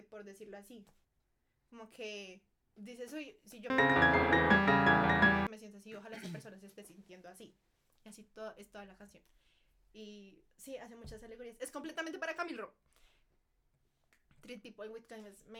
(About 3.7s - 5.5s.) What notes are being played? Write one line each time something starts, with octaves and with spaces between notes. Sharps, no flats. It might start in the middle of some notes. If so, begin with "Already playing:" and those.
Already playing: C4
C#3 A#6
A#6
E2
G#6
E1 C7
E3 A#6
G3 G#6
C#3 A#6
E2 G#6
E2
A#6
G3 G#6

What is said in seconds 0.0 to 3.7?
por decirlo así. Como que dice, soy, si yo